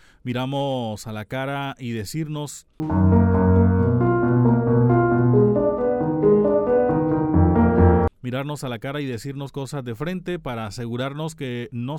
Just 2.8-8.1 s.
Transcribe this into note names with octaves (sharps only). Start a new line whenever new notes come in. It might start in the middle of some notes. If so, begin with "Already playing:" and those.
Already playing: D#3
F#2
A#3
F#2
A#3
B2
F4
B2
A#3
B2
F4
B2
G#3
D4
B3
D#3
G#3
D4
B3
D#3
D#3
F2
A#3
F2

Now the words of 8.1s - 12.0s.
mirarnos a la cara y decirnos cosas de frente para asegurarnos que no